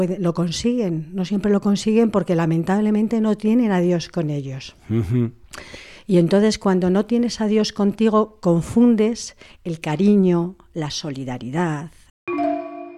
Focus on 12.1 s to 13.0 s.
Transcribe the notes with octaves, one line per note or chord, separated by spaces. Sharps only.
F4
D4
F5
E5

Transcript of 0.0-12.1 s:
lo consiguen, no siempre lo consiguen porque lamentablemente no tienen a Dios con ellos. Y entonces cuando no tienes a Dios contigo, confundes el cariño, la solidaridad,